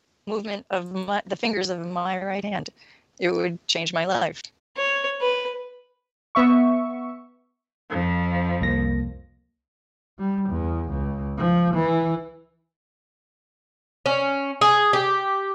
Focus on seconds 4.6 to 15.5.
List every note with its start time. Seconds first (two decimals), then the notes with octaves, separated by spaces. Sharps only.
4.77 C#5
5.21 B4
6.35 B3 E5 C#6
7.89 F2 F3
8.61 C2 A#3 A#6
10.19 G3
10.49 E2
10.89 C#2
11.37 F3
11.74 E3
14.06 C#4
14.61 G#4
14.93 G4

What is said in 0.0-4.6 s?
movement of my, the fingers of my right hand, it would change my life.